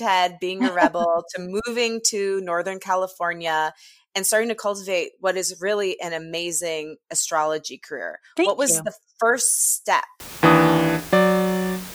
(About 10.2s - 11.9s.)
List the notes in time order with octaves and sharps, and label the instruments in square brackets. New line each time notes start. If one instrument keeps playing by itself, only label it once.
[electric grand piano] D#2 E3 D4 D#6
F#3 D5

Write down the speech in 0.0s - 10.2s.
head, being a rebel, to moving to Northern California and starting to cultivate what is really an amazing astrology career. Thank what was you. the first step